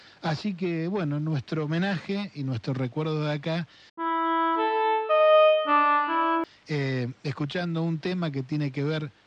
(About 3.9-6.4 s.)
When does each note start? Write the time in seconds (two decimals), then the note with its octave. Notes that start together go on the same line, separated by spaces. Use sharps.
3.99 E4
4.57 A4
5.10 D#5
5.67 D4
6.08 E4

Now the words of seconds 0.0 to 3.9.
Así que, bueno, nuestro homenaje y nuestro recuerdo de acá,